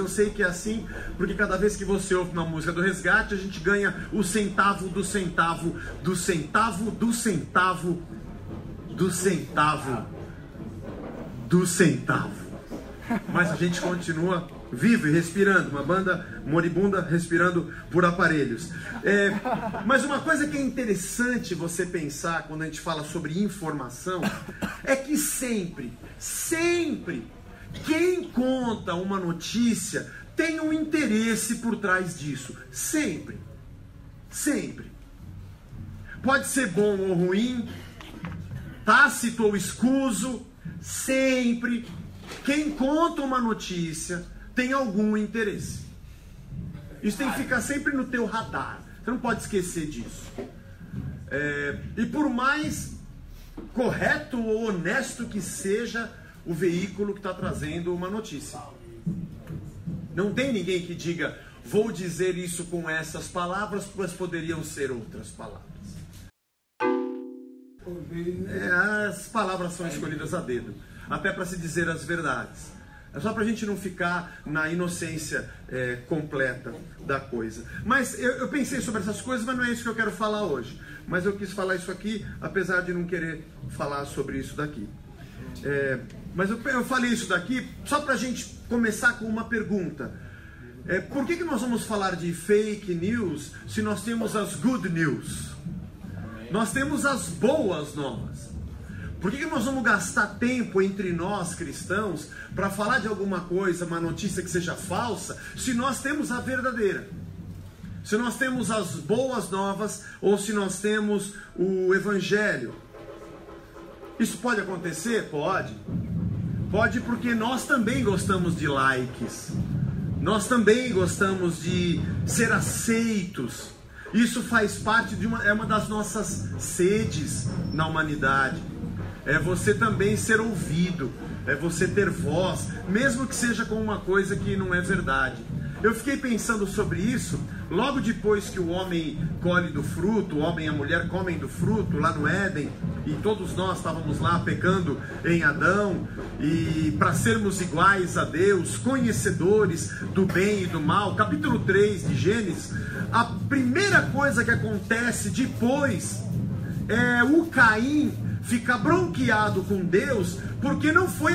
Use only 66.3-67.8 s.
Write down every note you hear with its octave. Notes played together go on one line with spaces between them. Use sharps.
C4 D4 E4 F#4 B4 A5